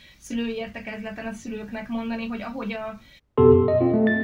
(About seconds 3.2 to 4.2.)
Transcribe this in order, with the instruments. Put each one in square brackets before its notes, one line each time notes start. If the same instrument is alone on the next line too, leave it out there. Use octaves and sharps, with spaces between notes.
[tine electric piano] F2 B2 B3 G4 A4 C6
F#2
D#5
C4 F4
A3
A6